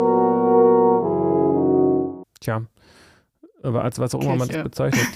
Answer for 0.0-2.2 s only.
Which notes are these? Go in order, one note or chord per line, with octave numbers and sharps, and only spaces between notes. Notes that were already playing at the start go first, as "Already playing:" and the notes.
Already playing: A#2 F#3 B3 F#4 A#4
F#2 C#3 E3 E4 G#4
D#4 F#4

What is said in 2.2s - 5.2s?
tja, als was auch immer man das bezeichnet.